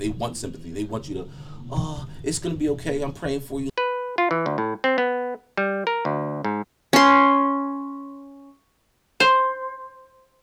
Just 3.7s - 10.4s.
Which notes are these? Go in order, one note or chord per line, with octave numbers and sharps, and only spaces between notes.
B4
F4
E3
D2
A2
C4
B3
G3
A#4
D2
G#2
C#4 C6
C5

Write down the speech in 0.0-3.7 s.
They want sympathy. They want you to, oh, it's to be okay. I'm praying for you.